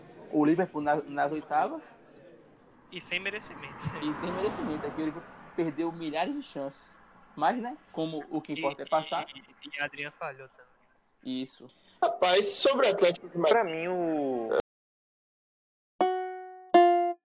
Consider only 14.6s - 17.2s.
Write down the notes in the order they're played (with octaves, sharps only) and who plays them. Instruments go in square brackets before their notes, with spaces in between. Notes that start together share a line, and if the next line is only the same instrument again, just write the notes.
[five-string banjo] F#4
F4